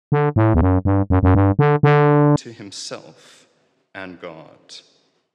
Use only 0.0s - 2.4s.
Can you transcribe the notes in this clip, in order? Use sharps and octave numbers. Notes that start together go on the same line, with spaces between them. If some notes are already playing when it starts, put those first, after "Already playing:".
D3
A2
E2
F#2
G2
F#2
F#2
G2
D3
D3